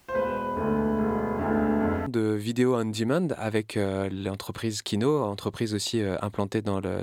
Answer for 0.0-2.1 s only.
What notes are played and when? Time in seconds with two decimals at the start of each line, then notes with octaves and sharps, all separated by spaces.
0.08 C5
0.15 E1 B4
0.57 D2 D3 A3
0.98 E1
1.39 D2 D3 A3
1.81 F2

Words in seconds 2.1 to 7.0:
de vidéo on demand avec euh, l'entreprise Kino, entreprise aussi euh, implantée dans le,